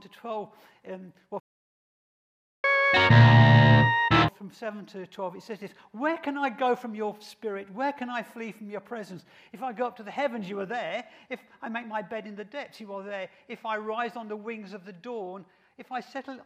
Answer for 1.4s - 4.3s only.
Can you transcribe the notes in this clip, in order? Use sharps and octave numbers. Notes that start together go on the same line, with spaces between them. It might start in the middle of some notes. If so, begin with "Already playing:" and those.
C#5
F#4 A#4
D2 A#2 A#5
D#2 A#2 E4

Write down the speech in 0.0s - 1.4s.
to 12, um, well,